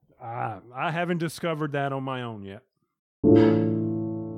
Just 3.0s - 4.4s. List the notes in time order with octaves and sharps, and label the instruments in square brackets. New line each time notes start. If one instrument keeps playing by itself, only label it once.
[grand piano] A2 E3 A3 D4 F4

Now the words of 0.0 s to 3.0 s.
Uh, I haven't discovered that on my own yet.